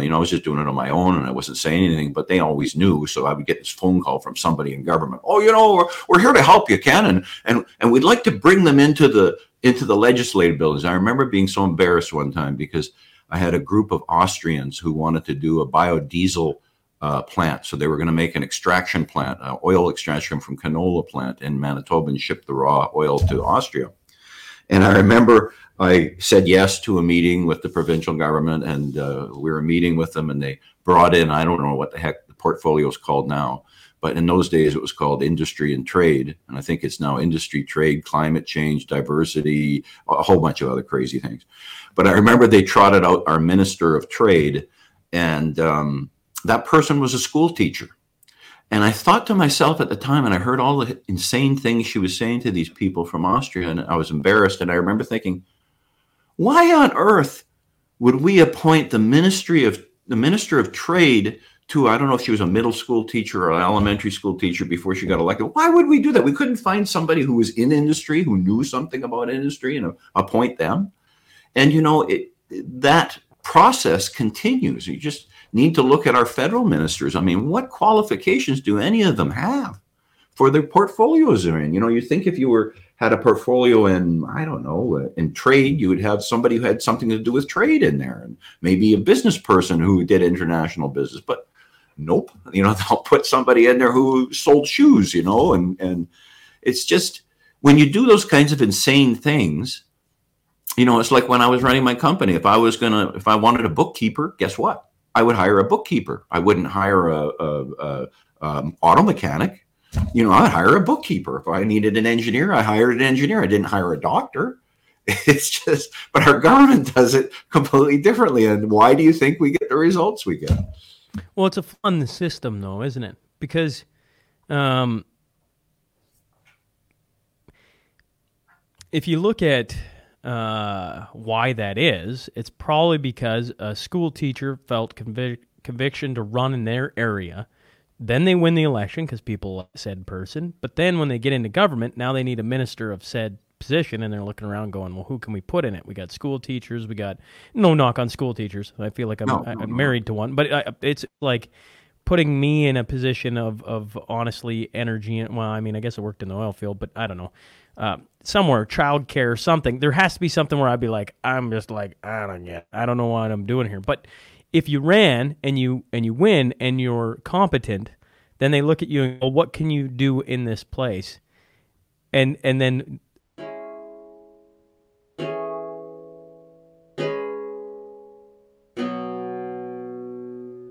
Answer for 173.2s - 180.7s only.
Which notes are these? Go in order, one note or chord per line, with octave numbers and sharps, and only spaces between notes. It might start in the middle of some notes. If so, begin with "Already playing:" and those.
G#3 C#4 E4
E3 A3 C#4 G#4
G#3 C#4 G#4 B4
B2 F#3 B3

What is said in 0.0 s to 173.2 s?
You know, I was just doing it on my own and I wasn't saying anything, but they always knew. So I would get this phone call from somebody in government. Oh, you know, we're, we're here to help you, Ken, and and and we'd like to bring them into the into the legislative buildings. I remember being so embarrassed one time because I had a group of Austrians who wanted to do a biodiesel uh, plant. So they were going to make an extraction plant, uh, oil extraction from canola plant in Manitoba and ship the raw oil to Austria. And I remember I said yes to a meeting with the provincial government, and uh, we were meeting with them, and they brought in I don't know what the heck the portfolio is called now, but in those days it was called industry and trade, and I think it's now industry, trade, climate change, diversity, a whole bunch of other crazy things. But I remember they trotted out our minister of trade, and um, that person was a school teacher. And I thought to myself at the time, and I heard all the insane things she was saying to these people from Austria, and I was embarrassed. And I remember thinking, why on earth would we appoint the ministry of the minister of trade to I don't know if she was a middle school teacher or an elementary school teacher before she got elected. Why would we do that? We couldn't find somebody who was in industry who knew something about industry and appoint them. And you know it, that process continues. You just need to look at our federal ministers. I mean, what qualifications do any of them have for their portfolios they're in? You know, you think if you were had a portfolio in I don't know uh, in trade, you would have somebody who had something to do with trade in there, and maybe a business person who did international business. But nope, you know, they'll put somebody in there who sold shoes, you know, and and it's just when you do those kinds of insane things you know, it's like when I was running my company. If I was gonna, if I wanted a bookkeeper, guess what? I would hire a bookkeeper. I wouldn't hire a, a, a um, auto mechanic. You know, I'd hire a bookkeeper. If I needed an engineer, I hired an engineer. I didn't hire a doctor. It's just, but our government does it completely differently. And why do you think we get the results we get? Well, it's a fun system, though, isn't it? Because um, if you look at uh, why that is, it's probably because a school teacher felt convic- conviction to run in their area. Then they win the election because people like said person. But then when they get into government, now they need a minister of said position, and they're looking around going, "Well, who can we put in it?" We got school teachers. We got no knock on school teachers. I feel like I'm, no, I'm married to one, but I, it's like putting me in a position of of honestly energy. And well, I mean, I guess I worked in the oil field, but I don't know uh, somewhere, childcare, or something. There has to be something where I'd be like, I'm just like, I don't get, I don't know what I'm doing here. But if you ran and you and you win and you're competent, then they look at you and go, what can you do in this place? And and then